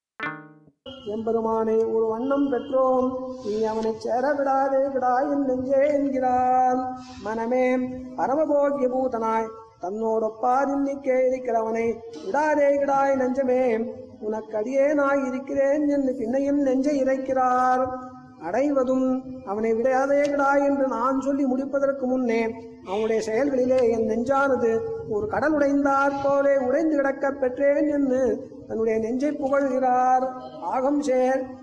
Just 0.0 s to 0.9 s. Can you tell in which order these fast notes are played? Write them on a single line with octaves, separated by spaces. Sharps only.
A3 D4 D#3